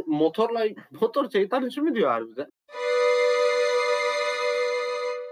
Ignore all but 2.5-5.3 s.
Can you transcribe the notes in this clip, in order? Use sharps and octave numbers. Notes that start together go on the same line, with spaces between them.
B4 D5 D#6 C7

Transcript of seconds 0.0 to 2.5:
motorla motor şeytan işi mi diyor harbiden?